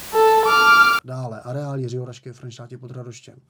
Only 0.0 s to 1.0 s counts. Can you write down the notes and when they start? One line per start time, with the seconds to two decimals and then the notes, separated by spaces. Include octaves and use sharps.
0.14 A4
0.46 D6 F6